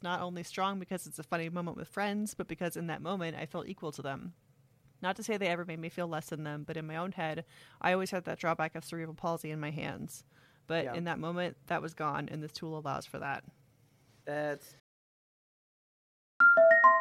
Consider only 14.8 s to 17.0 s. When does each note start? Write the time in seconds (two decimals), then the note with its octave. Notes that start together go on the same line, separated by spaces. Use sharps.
16.40 F6
16.57 E5
16.71 A#6
16.84 C6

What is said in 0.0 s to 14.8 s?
not only strong because it's a funny moment with friends, but because in that moment I felt equal to them. Not to say they ever made me feel less than them, but in my own head, I always had that drawback of cerebral palsy in my hands. But Yeah. in that moment, that was gone, and this tool allows for that. That's